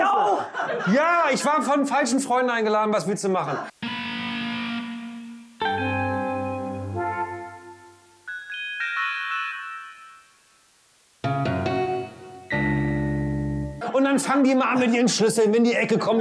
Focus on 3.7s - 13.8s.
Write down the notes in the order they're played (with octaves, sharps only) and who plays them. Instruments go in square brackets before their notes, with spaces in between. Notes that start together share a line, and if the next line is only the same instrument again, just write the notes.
[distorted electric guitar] A#3 B5
[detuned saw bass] G2 [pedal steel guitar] A4 G5
[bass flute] C4 [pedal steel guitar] G#5
[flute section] F4 A4
[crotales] F#6 G#6
G#6 D#7 G7
F6 G6 G#6 A#6 D7 E7
C#6 E6 F#6 A6 A#6 D#7
E6 F#6 A#6 E7
[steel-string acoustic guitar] C#3
F#2
F#4
[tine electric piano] C#2 D4 A#6 B6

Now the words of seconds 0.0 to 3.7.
Ich auch. Ja, ich war von falschen Freunden eingeladen, was willst du machen?